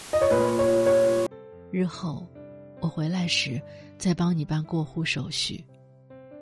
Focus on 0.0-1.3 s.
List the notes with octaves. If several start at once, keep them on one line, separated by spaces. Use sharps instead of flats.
D#5
C#5
A#2 B4
C#5
C#5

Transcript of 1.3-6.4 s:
日后，我回来时再帮你办过户手续。